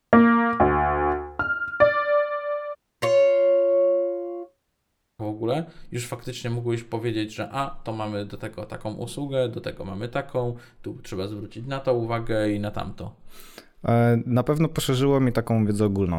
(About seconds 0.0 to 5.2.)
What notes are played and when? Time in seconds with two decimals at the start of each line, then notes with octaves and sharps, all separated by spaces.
0.13 A#3
0.60 D2
1.39 F6
1.80 D5
3.02 F4 C#5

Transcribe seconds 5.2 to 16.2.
w ogóle, już faktycznie mógłbyś powiedzieć, że a, to mamy do tego taką usługę, do tego mamy taką, tu trzeba zwrócić na to uwagę i na tamto. E, na pewno poszerzyło mi taką wiedzę ogólną